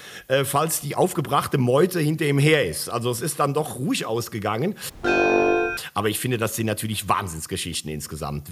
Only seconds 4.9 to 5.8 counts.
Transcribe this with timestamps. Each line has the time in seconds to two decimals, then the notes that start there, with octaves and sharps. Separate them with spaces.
5.04 G1 B3 F4 A4 A5 F6 G6 D#7